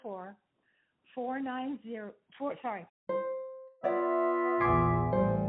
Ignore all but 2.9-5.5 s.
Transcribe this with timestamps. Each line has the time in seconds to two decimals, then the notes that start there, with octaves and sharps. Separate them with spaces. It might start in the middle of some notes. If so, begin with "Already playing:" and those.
3.09 C5
3.84 B3 F4 C#5 D5 E5 F#5
4.60 A#1 E2 G#5 C6 D6
5.13 A1 G3 C5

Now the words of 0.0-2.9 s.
four four nine zero four sorry